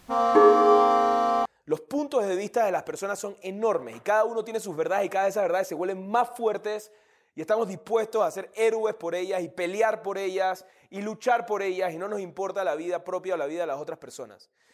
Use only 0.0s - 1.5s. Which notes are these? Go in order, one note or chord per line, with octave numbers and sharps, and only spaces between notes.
A#3 C4
D#4 G#4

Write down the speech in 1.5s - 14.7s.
Los puntos de vista de las personas son enormes y cada uno tiene sus verdades y cada vez esas verdades se vuelven más fuertes y estamos dispuestos a ser héroes por ellas y pelear por ellas y luchar por ellas y no nos importa la vida propia o la vida de las otras personas.